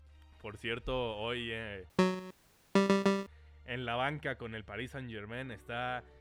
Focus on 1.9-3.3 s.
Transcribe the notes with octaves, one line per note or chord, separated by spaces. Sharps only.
F#3
G3
G3
G3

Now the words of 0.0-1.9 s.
Por cierto, hoy